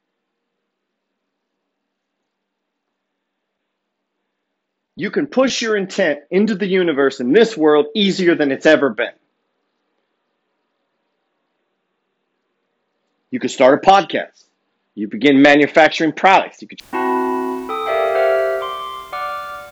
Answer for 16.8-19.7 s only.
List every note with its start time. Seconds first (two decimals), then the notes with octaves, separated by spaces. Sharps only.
16.93 C4 E4 F#4 F#5 A5 B5
17.69 A4 G5 D#6
17.86 G4 A#4 D5 E5 F5 G5
18.15 G4 C5 E5 F#5 F6
18.61 C6 D6
19.13 D5 F#5 D6 F6